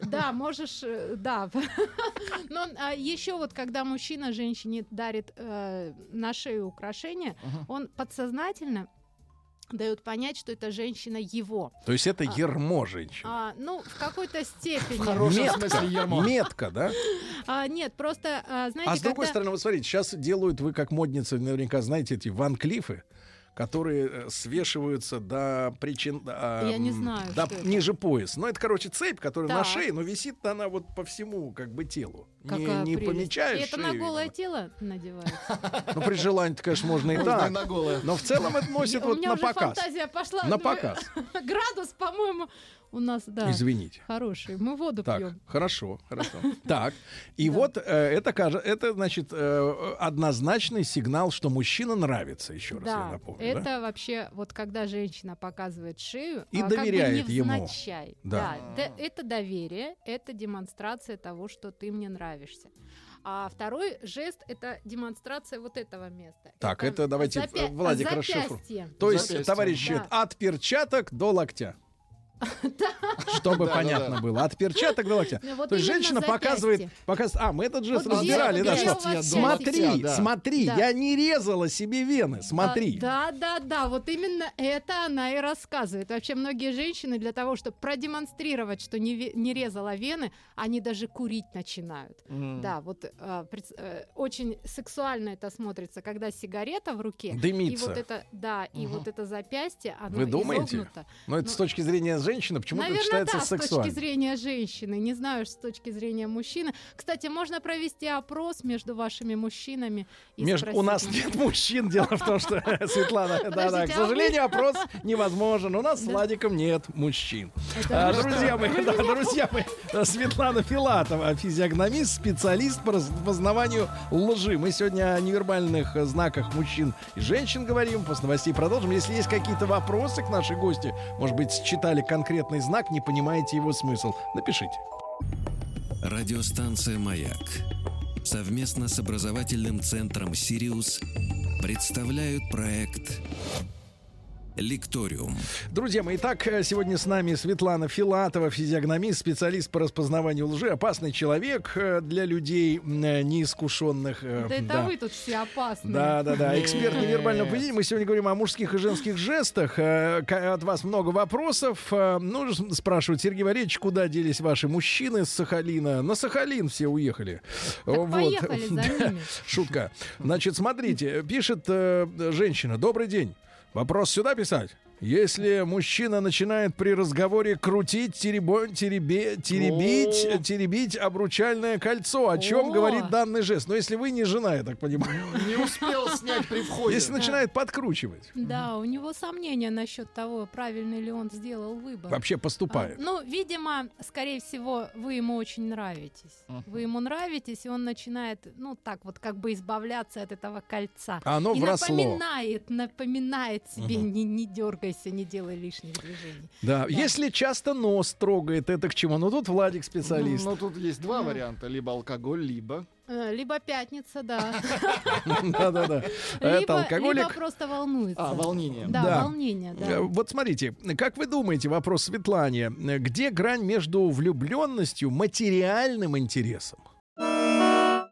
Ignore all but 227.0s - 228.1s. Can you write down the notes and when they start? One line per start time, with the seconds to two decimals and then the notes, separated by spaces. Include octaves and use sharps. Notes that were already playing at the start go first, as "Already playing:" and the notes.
227.20 G3 A#3 D#4 E5 E6
227.60 F#4